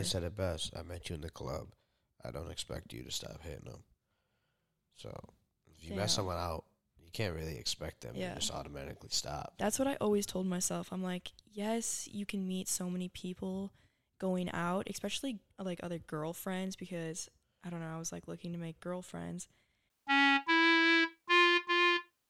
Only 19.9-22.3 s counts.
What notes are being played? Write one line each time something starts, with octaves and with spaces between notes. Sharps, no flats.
C#4
E4
F4
F4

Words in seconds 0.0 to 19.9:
said it best. I met you in the club. I don't expect you to stop hitting them. So if you Damn. mess someone out, can't really expect them Yeah. to just automatically stop. That's what I always told myself. I'm like, yes, you can meet so many people going out, especially like other girlfriends, because I don't know, I was like looking to make girlfriends.